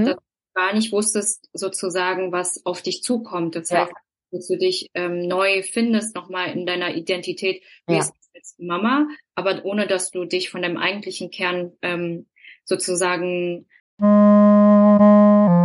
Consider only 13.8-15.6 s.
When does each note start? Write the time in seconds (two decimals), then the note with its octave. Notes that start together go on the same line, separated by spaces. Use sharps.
14.02 G#3
14.99 G#3
15.47 F3